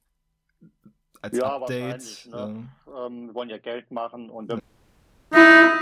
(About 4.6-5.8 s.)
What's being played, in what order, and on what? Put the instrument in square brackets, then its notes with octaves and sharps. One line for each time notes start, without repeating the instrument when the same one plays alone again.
[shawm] D#4 [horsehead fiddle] E4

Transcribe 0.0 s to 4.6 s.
als ja, Update. Ne? Ja. Ähm, wir wollen ja Geld machen und wenn ja.